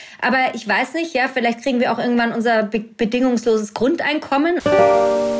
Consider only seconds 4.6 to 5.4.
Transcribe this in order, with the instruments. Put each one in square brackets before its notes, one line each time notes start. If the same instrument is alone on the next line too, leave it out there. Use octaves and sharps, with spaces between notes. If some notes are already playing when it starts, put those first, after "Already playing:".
[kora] D4
G4
A#3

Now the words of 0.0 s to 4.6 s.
Aber ich weiß nicht, ja, vielleicht kriegen wir auch irgendwann unser be bedingungsloses Grundeinkommen.